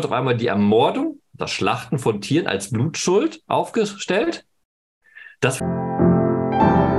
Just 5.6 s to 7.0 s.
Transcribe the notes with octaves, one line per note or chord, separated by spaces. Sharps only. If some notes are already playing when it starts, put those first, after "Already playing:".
Already playing: F2 C3 F3 A3 G5
F2 C3 F3 A3
G5
F1 E2 C3 G3 A5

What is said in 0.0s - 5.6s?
auf einmal die Ermordung, das Schlachten von Tieren als Blutschuld aufgestellt. Das